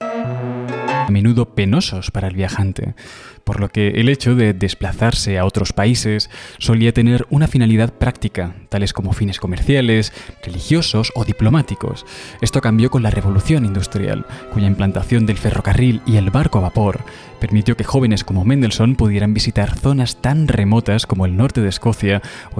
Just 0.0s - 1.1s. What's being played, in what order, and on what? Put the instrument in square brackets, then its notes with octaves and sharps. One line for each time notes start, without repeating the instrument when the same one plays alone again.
[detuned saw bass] A#3 [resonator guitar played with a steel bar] E5
[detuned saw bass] B2
[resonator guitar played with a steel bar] C#4 A4
C#3 C5 A5